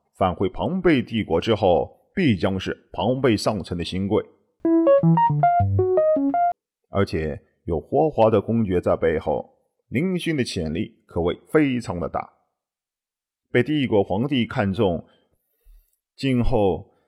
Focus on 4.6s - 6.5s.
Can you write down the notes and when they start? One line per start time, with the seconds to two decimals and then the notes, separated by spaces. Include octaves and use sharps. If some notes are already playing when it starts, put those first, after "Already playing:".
4.65 E4
4.87 C#5
5.03 E3
5.17 A#5
5.30 D3
5.43 F5
5.60 G2
5.79 F#4
5.97 D#5
6.16 C#4
6.34 F5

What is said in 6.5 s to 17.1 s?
而且有霍华德公爵在背后，林勋的潜力可谓非常的大，被帝国皇帝看中，今后